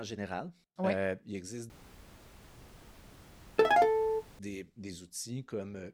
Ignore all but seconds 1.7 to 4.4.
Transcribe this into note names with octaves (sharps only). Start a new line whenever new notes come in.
A4
E5
G#5
F5
A4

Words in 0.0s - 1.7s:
général, Oui. euh, il existe